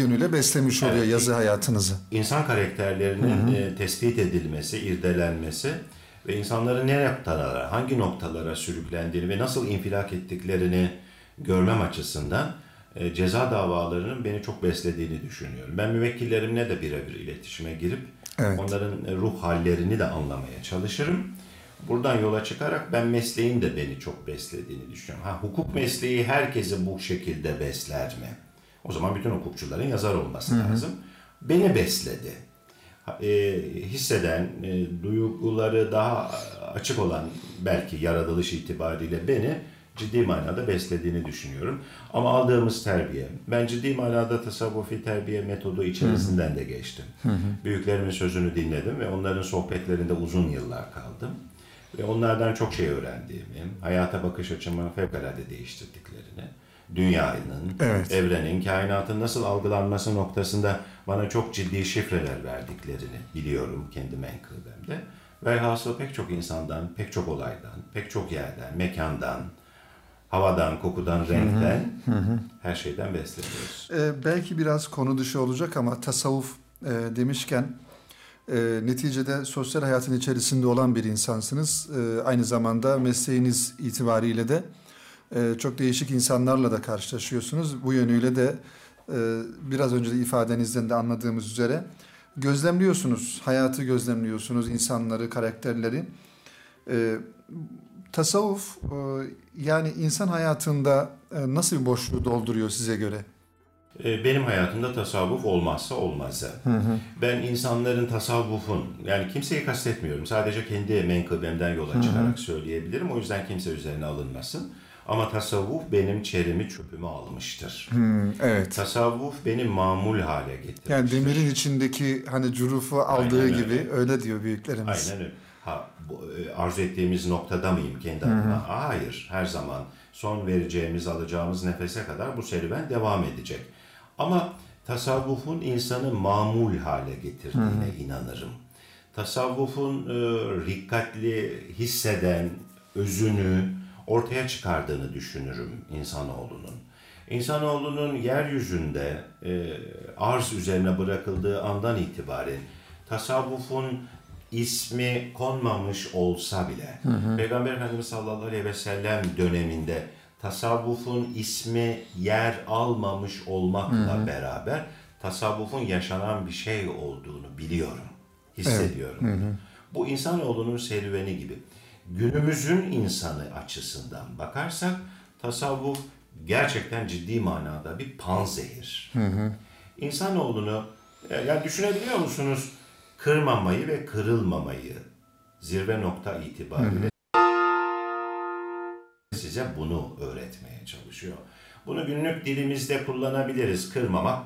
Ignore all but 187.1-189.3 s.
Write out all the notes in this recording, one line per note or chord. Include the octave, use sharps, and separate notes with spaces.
F4 A#4 A5 D#6 F6